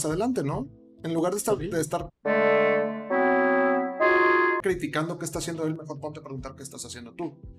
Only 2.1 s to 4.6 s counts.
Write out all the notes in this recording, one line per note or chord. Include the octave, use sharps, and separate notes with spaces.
D3 G#3 A3
F#3 B3 C4 E4
D#4 F4 F#4 G#4